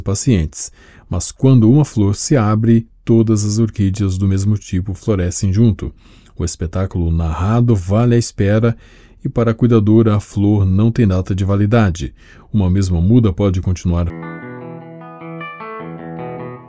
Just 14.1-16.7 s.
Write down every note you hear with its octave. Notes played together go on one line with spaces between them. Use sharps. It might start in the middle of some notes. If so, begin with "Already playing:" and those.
Already playing: E2
D4
B2
E3
E3
B3
E3
D5
A3
E2
E2
B2
B2